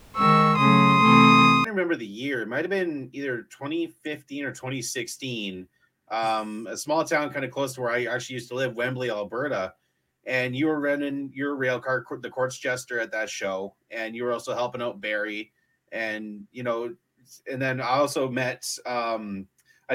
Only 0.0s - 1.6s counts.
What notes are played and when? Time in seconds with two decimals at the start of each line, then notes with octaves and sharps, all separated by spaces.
0.16 D#3 G#3 C#6 E6
0.58 C#3 F#3 A3 C6 D#6
0.99 C3 E3 A3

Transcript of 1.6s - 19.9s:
to remember the year. It might have been either 2015 or 2016. Um, a small town kind of close to where I actually used to live, Wembley, Alberta. And you were running your rail car, the Courts Jester, at that show, and you were also helping out Barry. And you know, and then I also met. Um, I